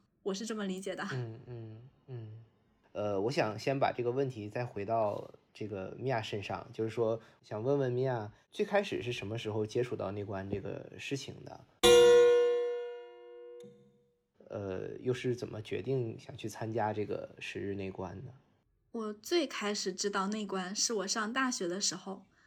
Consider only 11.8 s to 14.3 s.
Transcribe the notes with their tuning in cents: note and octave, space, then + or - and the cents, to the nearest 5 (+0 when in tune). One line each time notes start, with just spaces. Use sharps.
F4 +20 B4 -40